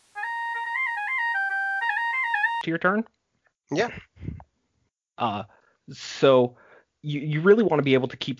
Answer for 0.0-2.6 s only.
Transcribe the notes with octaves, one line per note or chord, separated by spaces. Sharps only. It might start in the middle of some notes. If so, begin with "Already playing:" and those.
G#5
A#5
A#5
A#5
C6
A#5
G#5
C6
A#5
G5
G5
A#5
G#5
A#5
C6
A#5
G#5
A#5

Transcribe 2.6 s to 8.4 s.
to your turn. Yeah. Uh, so you you really want to be able to keep